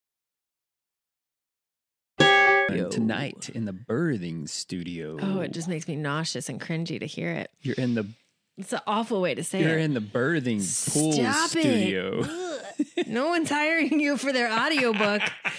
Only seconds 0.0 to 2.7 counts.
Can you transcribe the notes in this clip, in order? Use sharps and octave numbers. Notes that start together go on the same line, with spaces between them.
G4 C#5